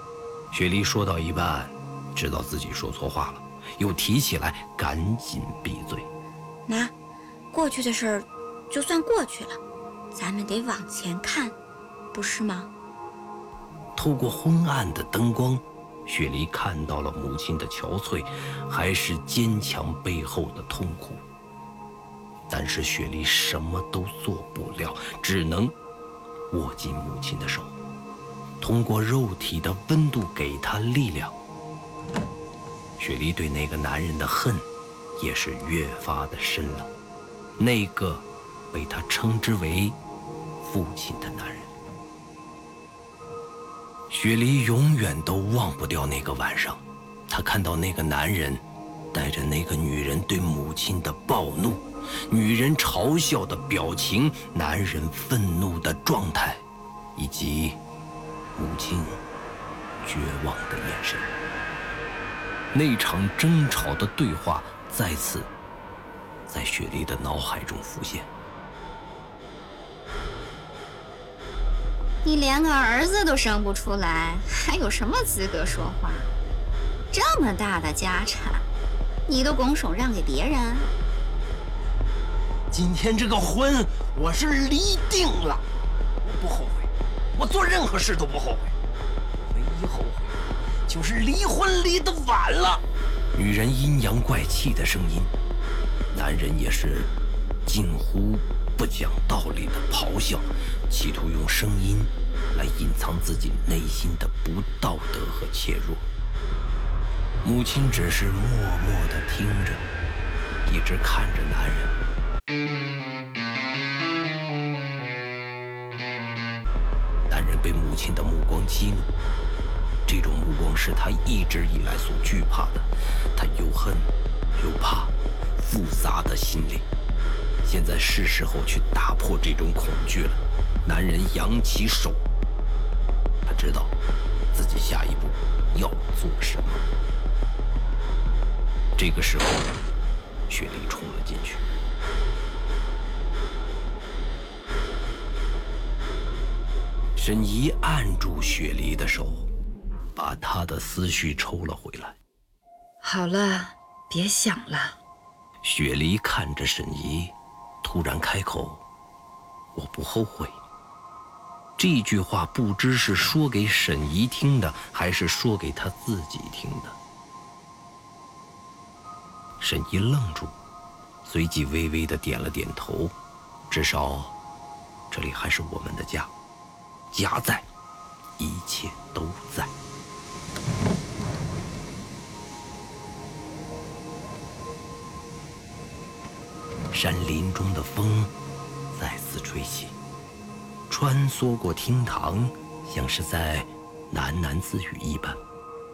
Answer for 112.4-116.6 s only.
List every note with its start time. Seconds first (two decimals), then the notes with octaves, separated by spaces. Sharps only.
112.49 D3
112.67 D3
112.74 C#3
112.99 C3
113.36 A#2
113.55 C3
113.74 C#3
113.99 E3
114.24 D#3
114.48 D3
114.73 C#3
114.99 B2
115.91 A#2
115.99 B2
116.17 A#2
116.36 A#2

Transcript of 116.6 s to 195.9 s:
男人被母亲的目光激怒，这种目光是他一直以来所惧怕的。他又恨又怕，复杂的心理。现在是时候去打破这种恐惧了。男人扬起手。他知道自己下一步要做什么。这个时候，雪梨冲了进去。沈怡按住雪梨的手，把她的思绪抽了回来。好了，别想了。雪梨看着沈怡，突然开口：“我不后悔。”这句话不知是说给沈怡听的，还是说给他自己听的。沈怡愣住，随即微微的点了点头。至少，这里还是我们的家，家在，一切都在。山林中的风再次吹起。穿梭过厅堂，像是在喃喃自语一般。